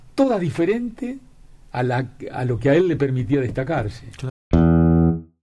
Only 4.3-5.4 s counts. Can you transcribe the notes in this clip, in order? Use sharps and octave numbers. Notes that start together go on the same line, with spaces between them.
E2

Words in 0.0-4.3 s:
todas diferentes a, la, a lo que a él le permitía destacarse.